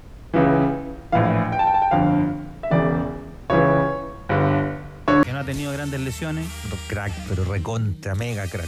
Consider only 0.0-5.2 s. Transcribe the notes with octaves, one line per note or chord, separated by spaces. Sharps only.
C#2 C#3 E3
A#1 A2 E3 F5
G5
A5
G5
A5
G5
G1 F2 D3 F5
E5
E1 E2 C#3 D5
C#2 C#3 E3 C#5
G1 G2 D3
D3 C#5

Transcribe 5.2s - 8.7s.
Que no ha tenido grandes lesiones. Crack, pero recontra, mega crack.